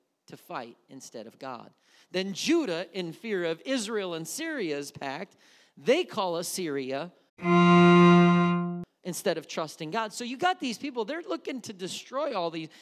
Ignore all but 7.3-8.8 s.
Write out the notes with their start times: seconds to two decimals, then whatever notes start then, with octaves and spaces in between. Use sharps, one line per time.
7.43 F3 F4